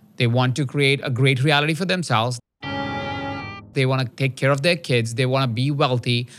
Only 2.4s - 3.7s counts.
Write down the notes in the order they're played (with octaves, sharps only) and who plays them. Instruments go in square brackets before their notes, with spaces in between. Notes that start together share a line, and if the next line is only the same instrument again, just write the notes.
[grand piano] G1 [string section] E2 G#2 B2 [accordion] C#4 [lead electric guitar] G4